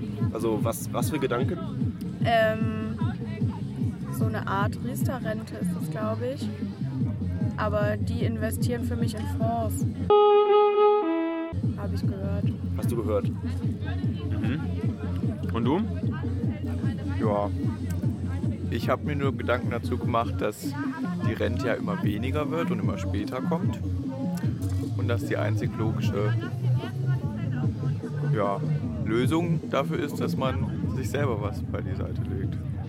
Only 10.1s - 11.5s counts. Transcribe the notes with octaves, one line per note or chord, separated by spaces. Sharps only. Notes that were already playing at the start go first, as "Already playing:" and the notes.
Already playing: G#4
G#4
G#4
E4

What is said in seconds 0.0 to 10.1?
Also was, was für Gedanken? Ähm, so eine Art Riester-Rente ist das, glaube ich. Aber die investieren für mich in Fonds,